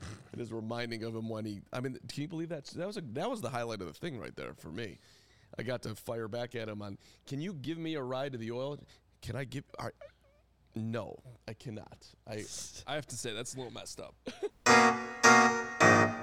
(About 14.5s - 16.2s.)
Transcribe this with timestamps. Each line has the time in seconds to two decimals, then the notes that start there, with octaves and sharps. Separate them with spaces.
14.66 B2 A#3 C#4 B4
15.24 B2 A#3 C#4 A#4
15.81 A#1 G#2 D#3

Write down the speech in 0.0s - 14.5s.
It is reminding of him when he. I mean, can you believe that? That was a, that was the highlight of the thing right there for me. I got to fire back at him on. Can you give me a ride to the oil? Can I give? Are, no, I cannot. I I have to say that's a little messed up.